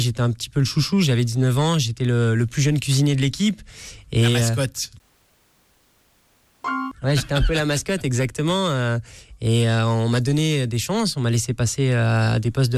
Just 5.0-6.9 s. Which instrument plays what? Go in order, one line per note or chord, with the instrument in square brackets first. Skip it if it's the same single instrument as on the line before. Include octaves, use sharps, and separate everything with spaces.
[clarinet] C4 [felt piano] C6 C#6 F6